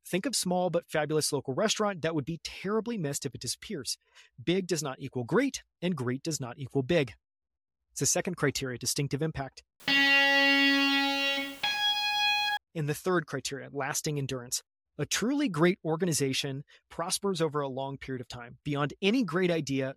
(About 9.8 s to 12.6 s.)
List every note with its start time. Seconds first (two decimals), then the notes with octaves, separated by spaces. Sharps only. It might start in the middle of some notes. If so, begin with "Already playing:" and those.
9.88 C#4
11.64 G#5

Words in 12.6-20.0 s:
And the third criteria, lasting endurance. A truly great organization prospers over a long period of time, beyond any great idea,